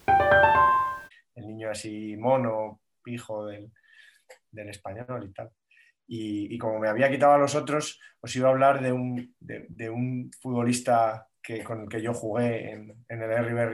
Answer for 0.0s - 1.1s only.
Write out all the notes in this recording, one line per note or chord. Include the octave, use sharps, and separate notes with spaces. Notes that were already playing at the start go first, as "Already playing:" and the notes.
G5
D5
G6
A5
C6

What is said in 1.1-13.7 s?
el niño así mono, pijo del, del español y tal. Y, y, como me había quitado a los otros, os iba a hablar de un, de, de un futbolista que, con el que yo jugué en, en el River